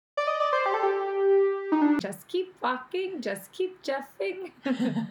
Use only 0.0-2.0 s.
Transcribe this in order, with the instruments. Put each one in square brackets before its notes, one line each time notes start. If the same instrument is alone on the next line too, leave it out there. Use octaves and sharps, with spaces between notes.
[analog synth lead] D5
D#5
D5
C5
G4
A4
G4
D#4
D4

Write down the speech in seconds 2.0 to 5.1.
Just keep walking. Just keep jeffing.